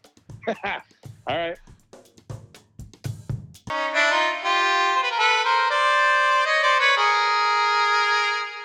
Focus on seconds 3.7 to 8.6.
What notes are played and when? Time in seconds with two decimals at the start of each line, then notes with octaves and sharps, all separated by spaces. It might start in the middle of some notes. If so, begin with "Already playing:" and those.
Already playing: C#4 D#4
3.94 D4 E4
4.11 D#4 F4
4.44 F4 G4
4.96 C5
5.03 B4
5.11 A#4
5.18 A4 B4
5.45 A#4 C5
5.70 C5 D5
6.46 C#5 D#5
6.63 C5 D5
6.80 B4 C#5
6.97 G#4 A#4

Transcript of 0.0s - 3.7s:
All right.